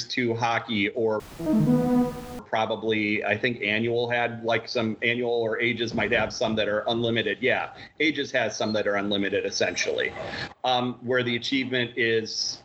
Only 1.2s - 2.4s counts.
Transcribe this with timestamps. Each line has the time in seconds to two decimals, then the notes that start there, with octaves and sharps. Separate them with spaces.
1.39 E3
1.46 D#4
1.53 A3
1.60 D#3
1.67 B3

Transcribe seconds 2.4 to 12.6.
probably i think annual had like some annual or ages might have some that are unlimited. Yeah ages has some that are unlimited essentially. Um, where the achievement is